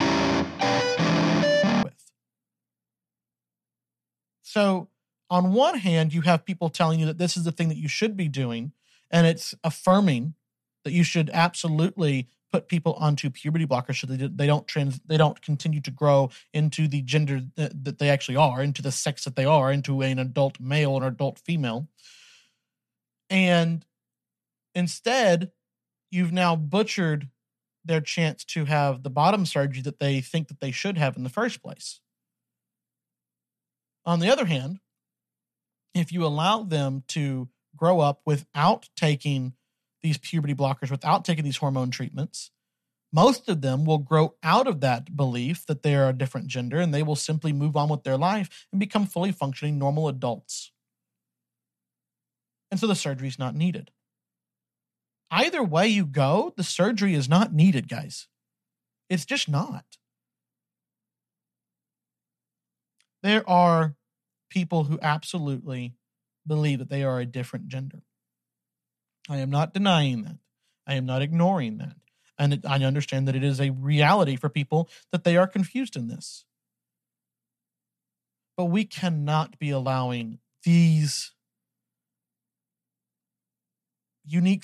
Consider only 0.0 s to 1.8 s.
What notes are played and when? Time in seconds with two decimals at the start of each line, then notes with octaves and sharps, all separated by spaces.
0.01 E2 G3 C#4 E4 A#5
0.61 B2 C#4 B4 D5 G5
0.79 B4
0.99 E3 F3 G#3 C4 D4
1.43 D5
1.63 G3 A#3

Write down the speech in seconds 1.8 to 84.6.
with. So, on one hand, you have people telling you that this is the thing that you should be doing, and it's affirming that you should absolutely put people onto puberty blockers so they, they don't trans they don't continue to grow into the gender that, that they actually are into the sex that they are into an adult male or adult female. And instead you've now butchered their chance to have the bottom surgery that they think that they should have in the first place. On the other hand if you allow them to grow up without taking these puberty blockers without taking these hormone treatments, most of them will grow out of that belief that they are a different gender and they will simply move on with their life and become fully functioning normal adults. And so the surgery is not needed. Either way you go, the surgery is not needed, guys. It's just not. There are people who absolutely believe that they are a different gender. I am not denying that. I am not ignoring that. And it, I understand that it is a reality for people that they are confused in this. But we cannot be allowing these unique